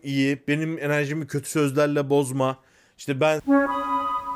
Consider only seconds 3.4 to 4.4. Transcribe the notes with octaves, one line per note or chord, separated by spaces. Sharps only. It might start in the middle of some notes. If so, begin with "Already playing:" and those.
C#4
B5 D#6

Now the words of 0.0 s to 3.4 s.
iyi. Benim enerjimi kötü sözlerle bozma. İşte ben